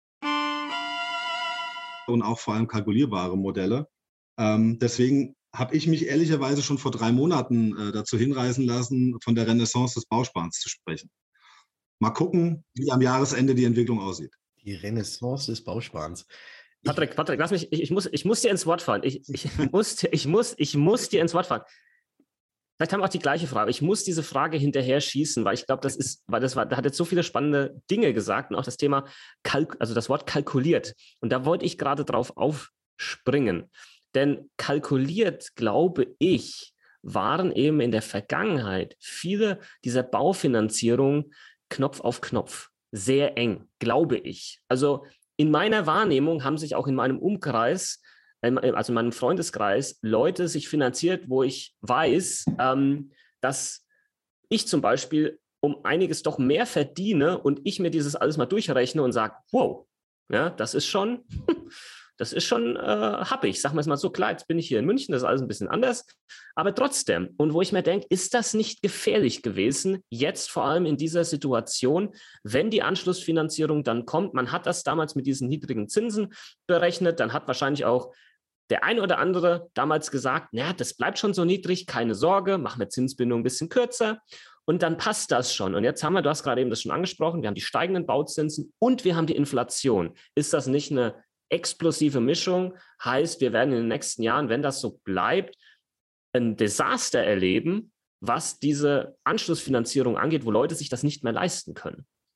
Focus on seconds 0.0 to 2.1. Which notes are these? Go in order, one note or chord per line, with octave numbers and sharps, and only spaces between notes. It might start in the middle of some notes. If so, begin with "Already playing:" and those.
D4 C6
F5 B5